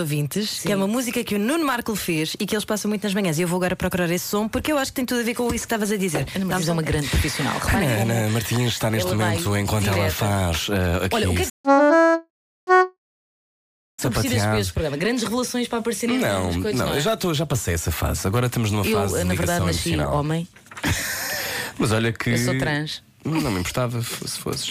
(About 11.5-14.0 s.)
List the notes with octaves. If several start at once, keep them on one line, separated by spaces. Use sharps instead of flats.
C#4
D4
E4
F#4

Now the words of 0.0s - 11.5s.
Ouvintes, que é uma música que o Nuno Marco fez e que eles passam muito nas manhãs. E eu vou agora procurar esse som porque eu acho que tem tudo a ver com isso que estavas a dizer. Ana Martins é uma grande profissional. Ana, Martins está neste momento, enquanto ela faz uh, aqui Olha, o que é que